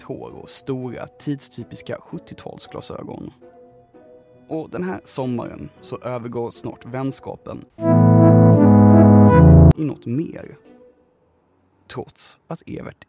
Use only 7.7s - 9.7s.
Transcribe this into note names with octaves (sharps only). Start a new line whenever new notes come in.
A2 E3 B3 E4
E4
G#2 G#3 B3 D4
E4
E2 C#3 E3 B4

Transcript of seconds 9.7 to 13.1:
i något mer. Trots att Evert